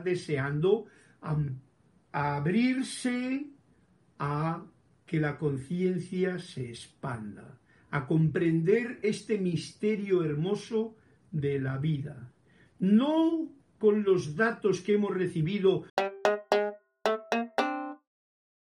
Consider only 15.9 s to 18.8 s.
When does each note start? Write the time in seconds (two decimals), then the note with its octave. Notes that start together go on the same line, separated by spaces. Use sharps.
15.98 G3
16.25 G#3
16.52 G#3
17.06 A3
17.32 A#3
17.58 C4 D4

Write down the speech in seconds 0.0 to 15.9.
deseando abrirse a que la conciencia se expanda, a comprender este misterio hermoso de la vida. No con los datos que hemos recibido